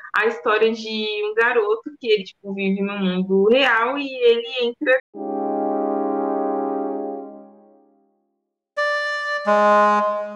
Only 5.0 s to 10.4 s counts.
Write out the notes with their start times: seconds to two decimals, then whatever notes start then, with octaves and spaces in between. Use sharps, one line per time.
5.17 G#3 C#4 D#4 F4 G4
8.77 D5
9.46 G#3